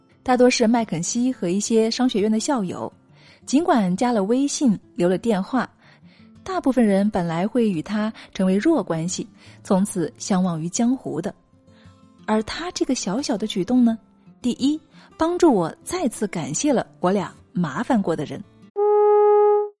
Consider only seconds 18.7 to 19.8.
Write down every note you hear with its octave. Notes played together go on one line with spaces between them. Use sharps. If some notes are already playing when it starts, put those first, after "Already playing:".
G#4